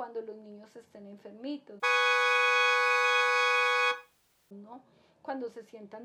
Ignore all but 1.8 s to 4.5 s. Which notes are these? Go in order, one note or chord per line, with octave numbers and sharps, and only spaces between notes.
B4 G#5 C#6 D#6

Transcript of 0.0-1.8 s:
cuando los niños estén enfermitos,